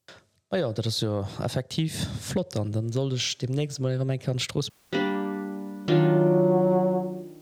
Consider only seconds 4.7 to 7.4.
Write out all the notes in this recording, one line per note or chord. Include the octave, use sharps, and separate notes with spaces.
G3 A#3 D4
D#3 F#3 D4 F4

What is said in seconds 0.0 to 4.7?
ah ja das ist ja effektiv flott an dann soll ich demnächst mal mein kann Stroß